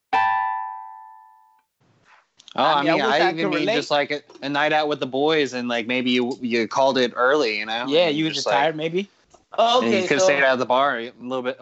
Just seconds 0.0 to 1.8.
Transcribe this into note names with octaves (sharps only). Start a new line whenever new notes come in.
G5 A5 B5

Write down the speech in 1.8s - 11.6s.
Oh, I I mean, I mean, I, I even could mean relate. just like a, a night out with the boys, and like maybe you you called it early, you know? Yeah, you were just like- tired, maybe. Oh, and you okay, could have so stayed out of the bar a little bit,